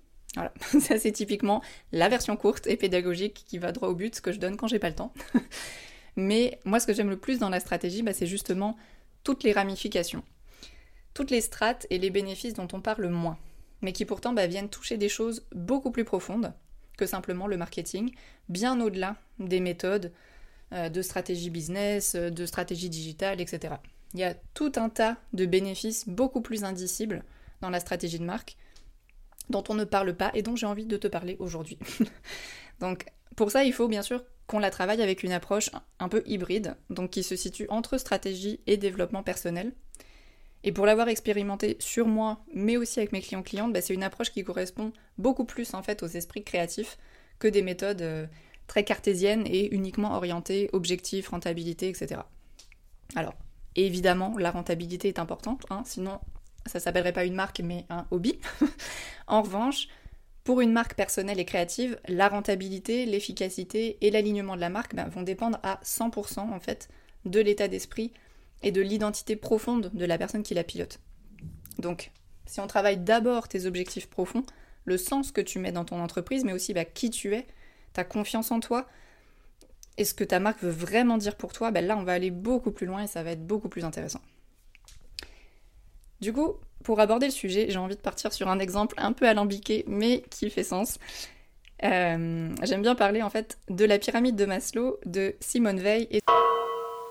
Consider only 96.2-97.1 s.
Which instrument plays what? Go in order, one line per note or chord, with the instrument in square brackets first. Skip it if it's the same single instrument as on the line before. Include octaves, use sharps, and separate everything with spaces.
[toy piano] A#4 F5 B5 C#6